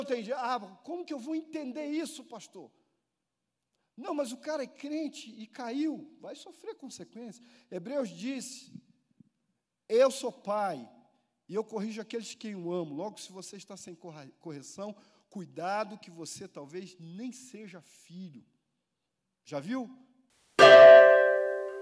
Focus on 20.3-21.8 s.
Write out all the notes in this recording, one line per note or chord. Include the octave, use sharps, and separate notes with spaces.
G4 C5 D5 E5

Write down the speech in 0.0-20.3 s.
tem ah, como que eu vou entender isso, pastor? Não, mas o cara é crente e caiu, vai sofrer consequências. Hebreus diz: Eu sou pai, e eu corrijo aqueles que eu amo. Logo, se você está sem correção, cuidado que você talvez nem seja filho. Já viu?